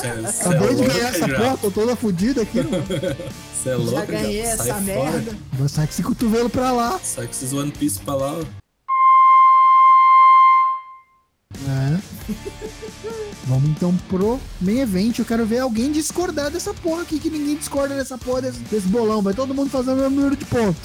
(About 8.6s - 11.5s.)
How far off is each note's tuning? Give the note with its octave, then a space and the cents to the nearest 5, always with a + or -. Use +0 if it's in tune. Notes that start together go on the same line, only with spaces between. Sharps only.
C6 +10